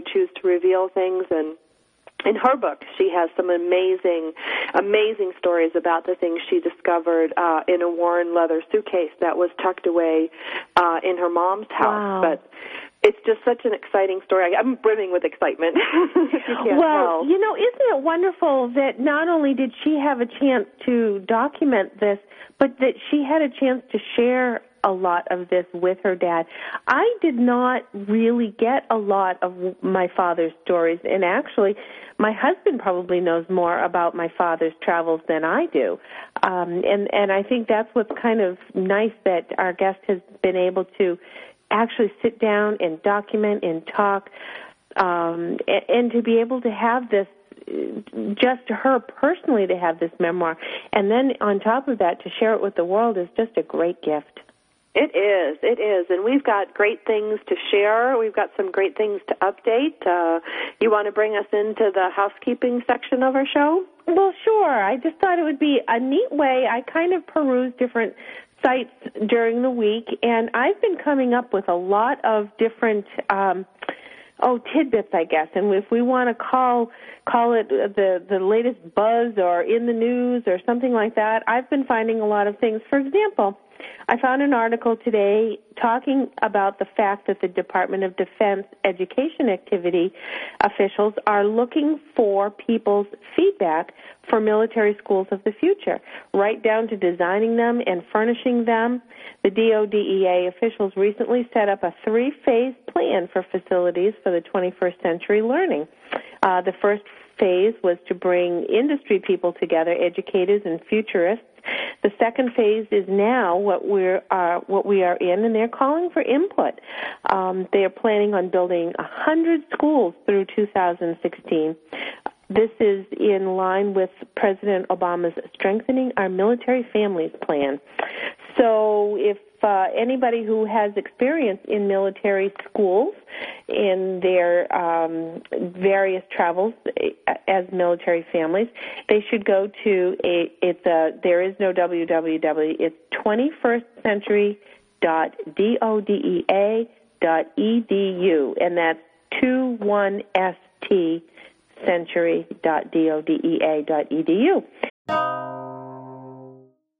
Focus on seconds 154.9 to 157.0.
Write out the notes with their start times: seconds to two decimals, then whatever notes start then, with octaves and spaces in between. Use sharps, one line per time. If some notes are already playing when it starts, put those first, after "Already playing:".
155.09 C3 D#4 D#5 F5 F#5 B5